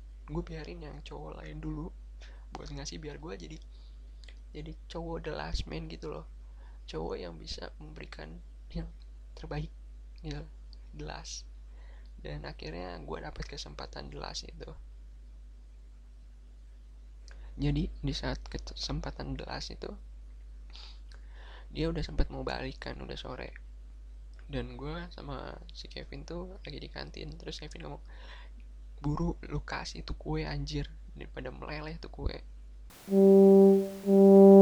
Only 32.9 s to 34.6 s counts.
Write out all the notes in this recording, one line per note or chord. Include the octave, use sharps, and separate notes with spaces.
G3
G3